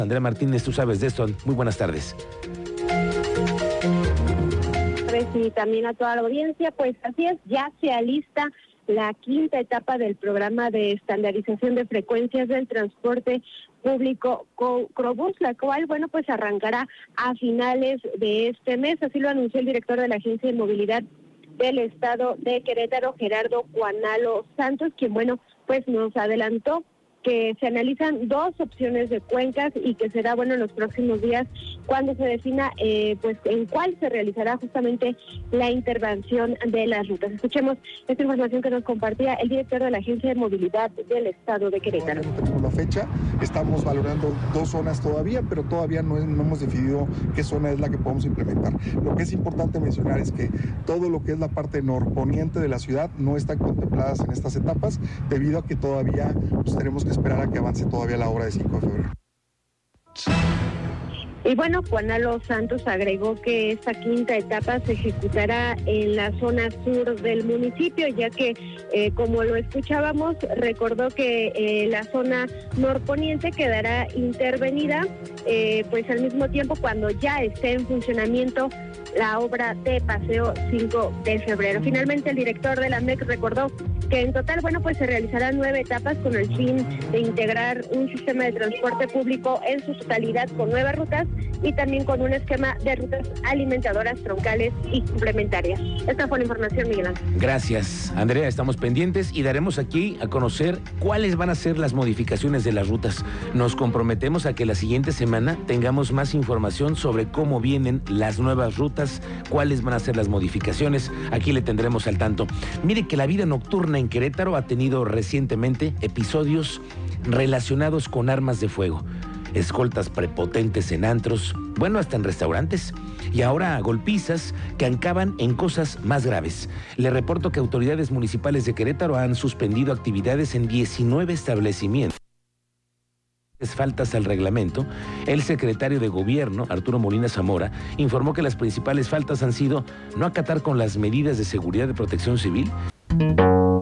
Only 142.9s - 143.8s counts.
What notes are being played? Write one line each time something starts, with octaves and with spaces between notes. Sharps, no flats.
E3
D#3
E2
F#2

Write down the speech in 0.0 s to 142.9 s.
Andrea Martínez, tú sabes de esto. Muy buenas tardes y también a toda la audiencia, pues así es, ya se alista la quinta etapa del programa de estandarización de frecuencias del transporte público Crobus, la cual, bueno, pues arrancará a finales de este mes, así lo anunció el director de la Agencia de Movilidad del Estado de Querétaro, Gerardo Juanalo Santos, quien, bueno, pues nos adelantó que se analizan dos opciones de cuencas y que será bueno en los próximos días cuando se defina eh, pues en cuál se realizará justamente la intervención de las rutas. Escuchemos esta información que nos compartía el director de la Agencia de Movilidad del Estado de Querétaro. Por la fecha estamos valorando dos zonas todavía, pero todavía no, hemos decidido qué zona es la que podemos implementar. Lo que es importante mencionar es que todo lo que es la parte norponiente de la ciudad no está contempladas en estas etapas debido a que todavía pues, tenemos que esperar a que avance todavía la obra de 5 de febrero. Y bueno, Juanalo Santos agregó que esta quinta etapa se ejecutará en la zona sur del municipio, ya que, eh, como lo escuchábamos, recordó que eh, la zona norponiente quedará intervenida, eh, pues al mismo tiempo cuando ya esté en funcionamiento la obra de Paseo 5 de febrero. Finalmente, el director de la MEC recordó que en total, bueno, pues se realizarán nueve etapas con el fin de integrar un sistema de transporte público en su totalidad con nuevas rutas y también con un esquema de rutas alimentadoras troncales y complementarias. Esta fue la información, Miguel Ángel. Gracias, Andrea. Estamos pendientes y daremos aquí a conocer cuáles van a ser las modificaciones de las rutas. Nos comprometemos a que la siguiente semana tengamos más información sobre cómo vienen las nuevas rutas, cuáles van a ser las modificaciones. Aquí le tendremos al tanto. Mire que la vida nocturna en Querétaro ha tenido recientemente episodios relacionados con armas de fuego escoltas prepotentes en antros, bueno, hasta en restaurantes, y ahora golpizas que acaban en cosas más graves. Le reporto que autoridades municipales de Querétaro han suspendido actividades en 19 establecimientos faltas al reglamento, el secretario de Gobierno, Arturo Molina Zamora, informó que las principales faltas han sido no acatar con las medidas de seguridad de protección civil,